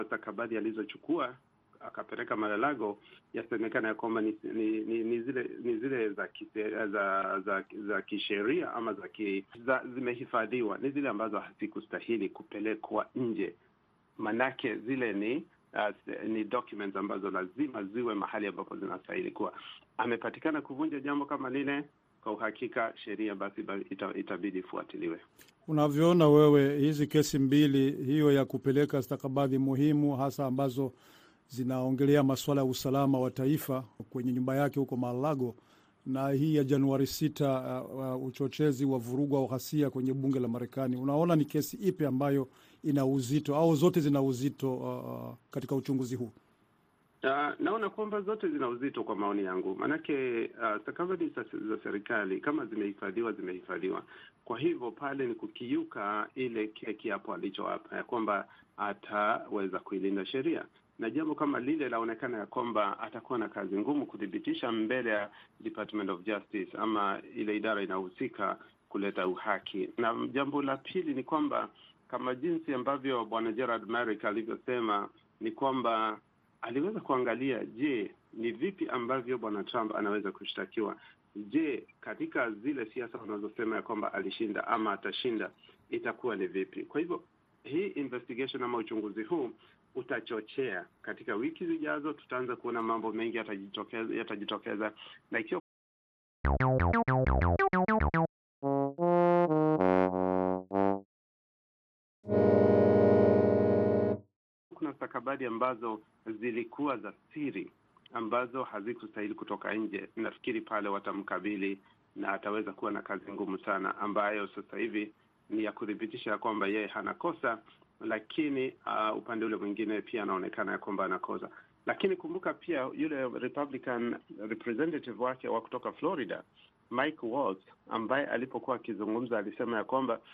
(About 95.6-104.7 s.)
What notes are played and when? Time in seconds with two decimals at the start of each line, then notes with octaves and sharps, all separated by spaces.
96.44 C#2
96.60 C3
96.80 F2
96.93 A#3
97.08 C3
97.27 C2
97.41 F2
97.59 G4
97.73 F#3
97.88 A3
98.00 D2
98.14 E3
98.63 C#3
98.99 F3
99.48 D#3
99.78 F#2
100.11 F#2
100.73 G2
102.26 G2 A#2 G#3